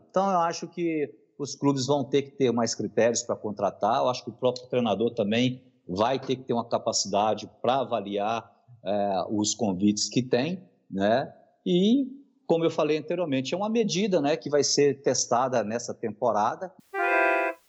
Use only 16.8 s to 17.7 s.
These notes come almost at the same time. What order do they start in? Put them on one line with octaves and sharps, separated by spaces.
G4 F4 B4 C5 E4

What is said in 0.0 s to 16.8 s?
Então eu acho que os clubes vão ter que ter mais critérios para contratar. Eu acho que o próprio treinador também vai ter que ter uma capacidade para avaliar é, os convites que tem, né? E como eu falei anteriormente, é uma medida, né, que vai ser testada nessa temporada